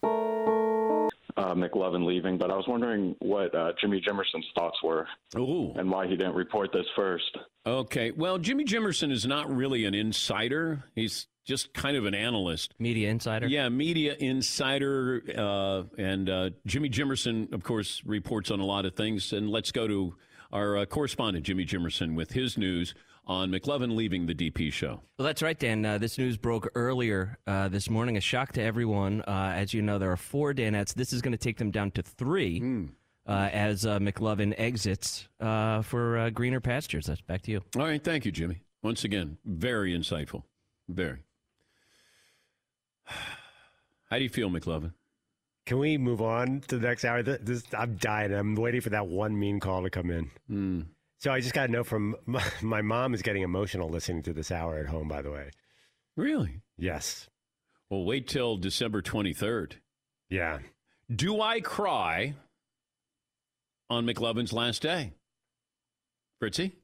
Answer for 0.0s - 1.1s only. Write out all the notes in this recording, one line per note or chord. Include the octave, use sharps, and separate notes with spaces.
A3 A#4
A3 A#4
D#4